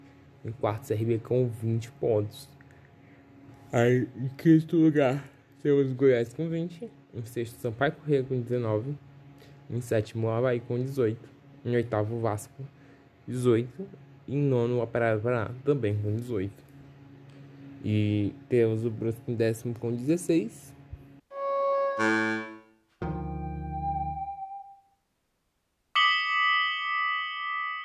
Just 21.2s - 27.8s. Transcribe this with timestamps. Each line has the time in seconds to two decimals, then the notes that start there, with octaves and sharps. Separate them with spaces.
21.33 C#5
21.99 A2
23.02 D2 D#3 F3 G5
25.95 D6 D#6 B6 C#7 F#7 G7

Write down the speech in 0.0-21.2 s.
Em quarto, CRB com 20 pontos. Aí, em quinto lugar, temos Goiás com 20. Em sexto, Sampaio Corrêa com 19. Em sétimo, Havaí com 18. Em oitavo, Vasco, 18. E em nono, Operário Paraná, também com 18. E temos o Brusque em décimo com 16.